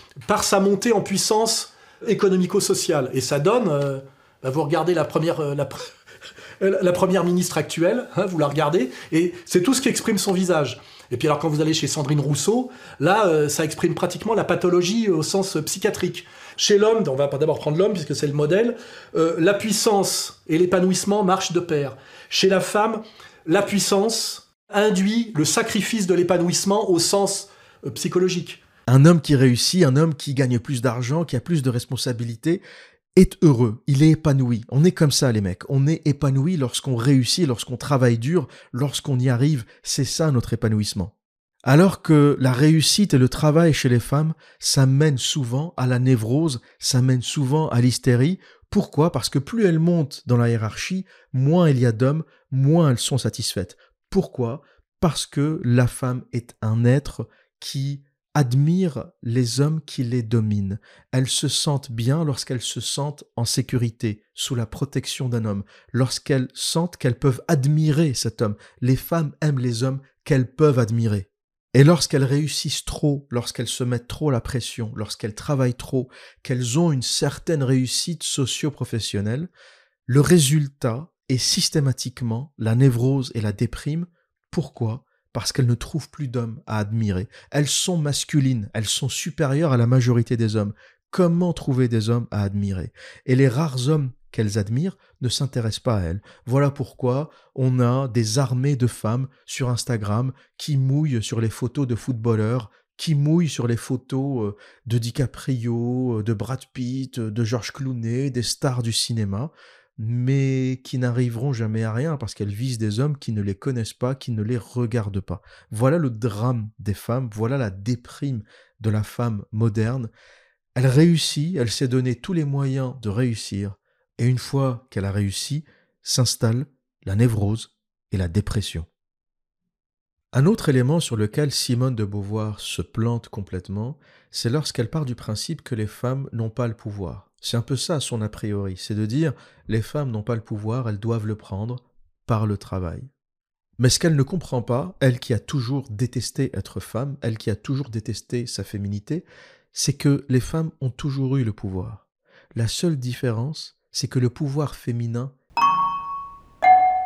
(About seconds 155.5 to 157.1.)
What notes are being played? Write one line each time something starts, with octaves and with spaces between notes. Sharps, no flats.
A#5 C#6
D#5 F#5